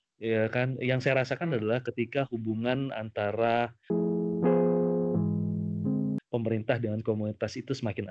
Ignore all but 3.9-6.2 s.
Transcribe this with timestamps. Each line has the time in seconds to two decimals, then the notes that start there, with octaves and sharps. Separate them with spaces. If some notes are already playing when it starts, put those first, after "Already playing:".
Already playing: F3 A3 E4 G#4
4.43 F3 B3 F4 G#4 C5
5.14 G#2 E3 G#3
5.84 D3 G#3 C4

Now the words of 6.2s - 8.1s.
pemerintah dengan komunitas itu semakin